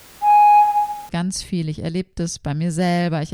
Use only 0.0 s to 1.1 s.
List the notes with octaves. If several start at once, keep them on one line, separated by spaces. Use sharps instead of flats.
G#5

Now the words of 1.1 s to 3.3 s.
ganz viel. Ich erlebe das bei mir selber, ich